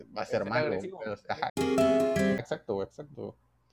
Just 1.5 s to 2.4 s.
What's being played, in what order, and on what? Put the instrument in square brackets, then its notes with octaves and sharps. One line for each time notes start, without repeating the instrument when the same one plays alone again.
[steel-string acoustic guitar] A#3 G#4 [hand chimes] C4 G4
[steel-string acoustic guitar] G#3 B3 [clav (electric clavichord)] E5
[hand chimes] C#4 [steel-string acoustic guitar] F4
[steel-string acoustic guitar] G3 C4 [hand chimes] G#6 B6